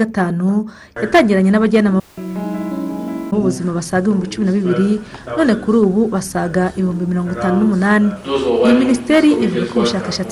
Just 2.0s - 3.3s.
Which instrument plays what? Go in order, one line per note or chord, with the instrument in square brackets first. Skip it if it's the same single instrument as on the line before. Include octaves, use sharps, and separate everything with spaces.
[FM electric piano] F#3 [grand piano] E4
[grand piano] G#3
[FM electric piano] D#4
[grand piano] E4
[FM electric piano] C#4 [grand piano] E4
[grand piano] G#3
[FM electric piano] A#3
[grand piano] E4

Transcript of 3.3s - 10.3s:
b'ubuzima basaga ibihumbi cumi na bibiri none kuri ubu basaga ibihumbi mirongo itanu n'umunani. Iyi minisiteri ivuga ko ubushakashatsi